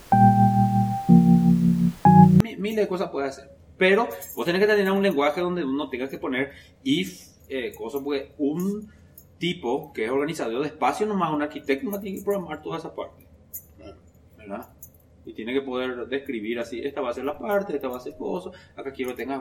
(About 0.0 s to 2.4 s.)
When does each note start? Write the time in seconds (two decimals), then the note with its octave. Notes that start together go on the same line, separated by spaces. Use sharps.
0.12 C2 A#2 G3 G5
1.09 D2 C#3 F3 A#3
2.05 G2 D#3 F#3 G#5